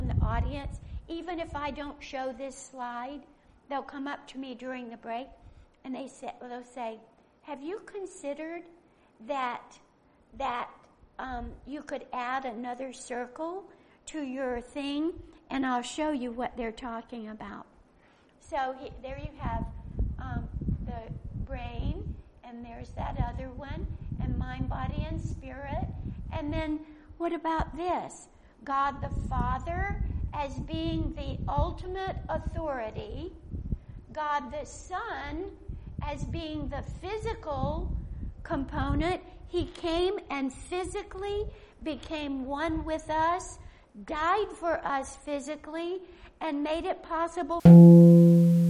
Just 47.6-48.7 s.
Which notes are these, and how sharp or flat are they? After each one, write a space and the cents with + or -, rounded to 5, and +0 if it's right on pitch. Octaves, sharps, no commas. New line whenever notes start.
F3 -45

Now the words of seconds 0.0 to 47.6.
in the audience. Even if I don't show this slide, they'll come up to me during the break and they say, they'll say, have you considered that, that um, you could add another circle to your thing? And I'll show you what they're talking about. So he, there you have um, the brain, and there's that other one, and mind, body, and spirit. And then what about this? God the Father as being the ultimate authority, God the Son as being the physical component. He came and physically became one with us, died for us physically, and made it possible